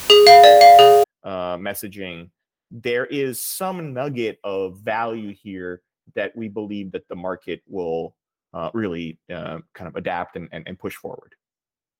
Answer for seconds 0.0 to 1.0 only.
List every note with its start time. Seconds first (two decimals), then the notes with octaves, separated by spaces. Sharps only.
0.10 G#4
0.27 F5
0.44 D5
0.61 F5
0.79 G#4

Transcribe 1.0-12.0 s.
uh, messaging. There is some nugget of value here that we believe that the market will uh, really uh, kind of adapt and, and, and push forward